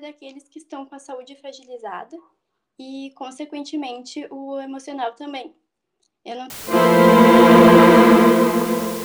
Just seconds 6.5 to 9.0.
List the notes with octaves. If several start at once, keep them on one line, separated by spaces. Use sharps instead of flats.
F3 A3 A#3 E4 B4 C5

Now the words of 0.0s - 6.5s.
daqueles que estão com a saúde fragilizada e, consequentemente, o emocional também. Eu não